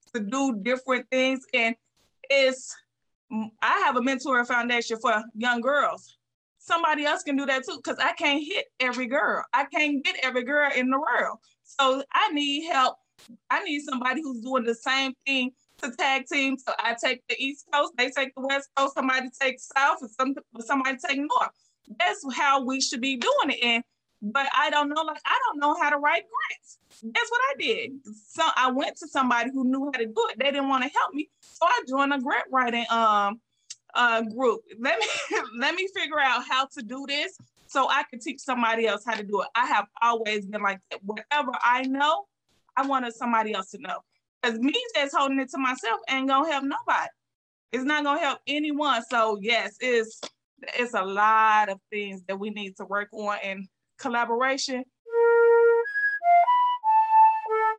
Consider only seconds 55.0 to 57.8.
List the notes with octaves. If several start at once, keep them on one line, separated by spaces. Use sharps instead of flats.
A#4
G#6
F5
B5
A5
A4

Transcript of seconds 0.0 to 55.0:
to do different things. And it's I have a mentor foundation for young girls. Somebody else can do that too, because I can't hit every girl. I can't get every girl in the world. So I need help. I need somebody who's doing the same thing to tag team. So I take the East Coast, they take the West Coast, somebody takes South, and some somebody take North. That's how we should be doing it. And but I don't know, like I don't know how to write grants. That's what I did. So I went to somebody who knew how to do it. They didn't want to help me, so I joined a grant writing um uh group. Let me let me figure out how to do this so I can teach somebody else how to do it. I have always been like that. Whatever I know, I wanted somebody else to know. Because me just holding it to myself ain't gonna help nobody. It's not gonna help anyone. So yes, it's it's a lot of things that we need to work on and collaboration